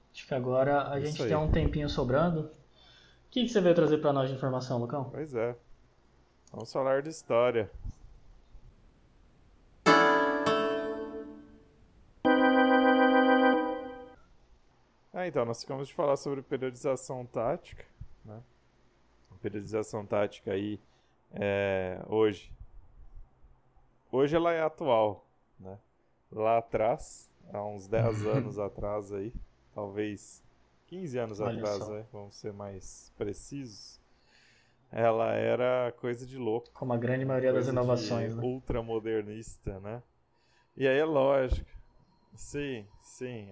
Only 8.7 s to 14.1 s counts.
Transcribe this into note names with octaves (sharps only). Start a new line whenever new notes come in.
B3 C#4 D4 E4 A4
A3
C4 D#4 B4 G5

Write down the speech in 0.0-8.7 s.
Acho que agora a Isso gente aí. tem um tempinho sobrando. O que, que você veio trazer para nós de informação, Lucão? Pois é. Vamos falar de história.